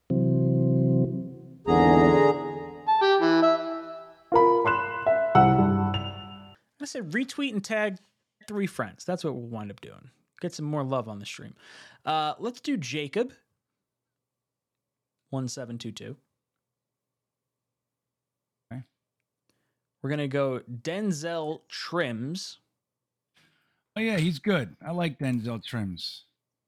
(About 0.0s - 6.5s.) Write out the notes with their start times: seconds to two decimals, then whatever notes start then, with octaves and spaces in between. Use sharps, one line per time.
0.10 C3 E3 F#3 C4
1.67 G#1 E2 D3 G#4 A#5
2.88 A5
3.02 G4
3.20 E3
3.43 E5
4.32 F4 A#4 B5
4.65 B5 C6 F#6 E7
5.06 E5
5.35 C2 F#5 E6
5.59 G2
5.94 F7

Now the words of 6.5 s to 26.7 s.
I said retweet and tag three friends. That's what we'll wind up doing. Get some more love on the stream. Uh, let's do Jacob. One seven two two. Okay. We're gonna go Denzel Trims. Oh yeah, he's good. I like Denzel Trims.